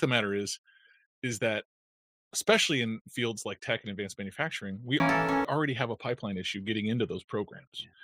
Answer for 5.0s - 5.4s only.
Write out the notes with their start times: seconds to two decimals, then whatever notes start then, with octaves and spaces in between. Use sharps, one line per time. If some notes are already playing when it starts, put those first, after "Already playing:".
Already playing: E3 A#3 C#4
5.09 A4
5.28 C#4